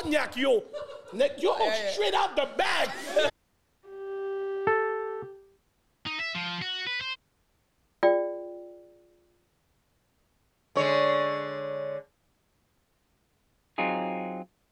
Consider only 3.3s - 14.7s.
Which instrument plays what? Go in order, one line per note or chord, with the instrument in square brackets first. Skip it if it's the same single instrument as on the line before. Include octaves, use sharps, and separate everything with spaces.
[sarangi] G4
[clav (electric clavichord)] A4
[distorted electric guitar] D#4
E5
F3
F#4
B4
C5
[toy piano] F4 G#4 D5 G5
[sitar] D3 G#3 C#5
[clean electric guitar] F#3 C4 D#4 F4 G#4